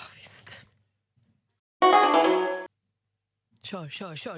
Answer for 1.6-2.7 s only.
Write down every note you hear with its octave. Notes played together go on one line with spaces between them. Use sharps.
F#4
G#4
D4
E3
F#3